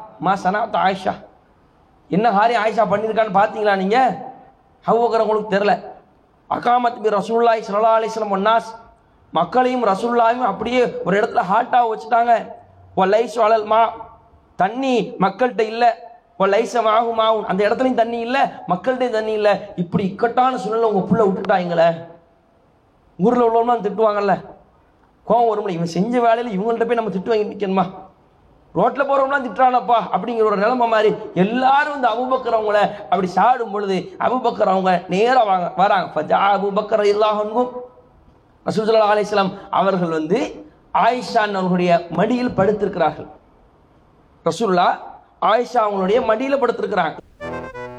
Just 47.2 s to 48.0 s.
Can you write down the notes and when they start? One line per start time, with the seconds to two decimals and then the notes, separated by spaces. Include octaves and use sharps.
47.40 E2 B2 D5
47.52 C5
47.63 C5
47.74 B2 B4